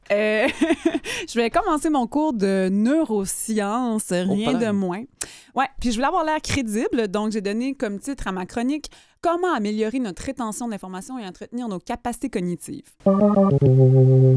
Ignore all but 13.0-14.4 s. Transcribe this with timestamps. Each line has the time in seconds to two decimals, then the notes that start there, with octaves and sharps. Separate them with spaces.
13.06 G3
13.21 G#3
13.36 G3
13.51 C#3
13.61 C#3
13.66 C3